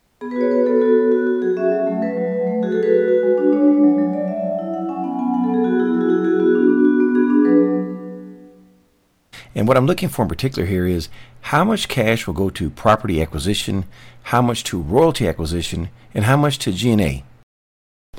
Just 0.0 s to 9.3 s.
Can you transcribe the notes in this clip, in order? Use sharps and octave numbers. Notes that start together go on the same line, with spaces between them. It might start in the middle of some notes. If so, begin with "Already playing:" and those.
B3 G#4
B4
F#4 C#5
F#4 B4
B3 A4
F#4 A4
B3
F#4
F#4
F#3 G#4
C#4 E5
F#3
A3
F#3 B4
F#3
F#3
A3
F#4 G#4
A4
F#4
B4
F#4
F#4
G#3
D4
D4 C#5
G#3
F#3
F#3
F#3 D5
F#3 E5
F#3
E4
F#3 F#5
C#4 G#5
B3 F#5
B3 G#5
F#3 F#5
A4
B3 G#4
B3 F#4
E4 G#4
F#3
F#4
E4 G#4
F#4 G#4
B3 F#4
D4
B3
F#4
B3
D4 G#4
D4
F#3 B4